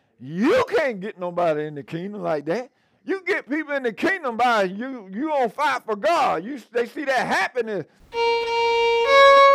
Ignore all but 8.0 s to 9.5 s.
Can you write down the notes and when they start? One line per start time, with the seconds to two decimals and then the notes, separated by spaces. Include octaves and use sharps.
8.13 A#4
8.45 A#4
9.07 C#5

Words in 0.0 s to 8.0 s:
You can't get nobody in the kingdom like that. You get people in the kingdom by you you on fight for God. You they see that happiness,